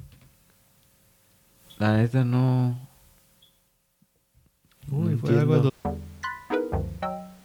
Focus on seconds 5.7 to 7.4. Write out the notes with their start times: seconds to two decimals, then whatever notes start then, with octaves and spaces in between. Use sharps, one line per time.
5.85 E2 D3 G3 B3
6.23 B5 C6 F#6 A6 B6
6.50 B3 D#4 E4 G#4 A#4 B4
6.72 C#2 F#2 D3 D#3 F3
7.02 F#3 D#5 G5 E6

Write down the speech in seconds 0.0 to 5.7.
La neta no... Uy, no fue algo de entiendo.